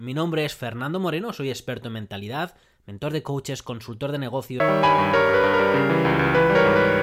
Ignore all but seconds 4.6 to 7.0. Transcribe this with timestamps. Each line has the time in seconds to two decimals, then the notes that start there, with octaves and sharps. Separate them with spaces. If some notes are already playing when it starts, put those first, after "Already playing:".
Already playing: D#3 C#5 E5
4.68 G3
4.83 G2 G#5 B5
4.98 G2
5.13 G3 A#4 C#5
5.29 G2
5.34 B4
5.43 G2
5.54 A#4
5.59 G3
5.74 C#3
5.90 E3
6.05 C#2
6.19 C#2
6.34 E3 B4
6.50 G3
6.55 A#4 C#5
6.65 G#2
6.76 B4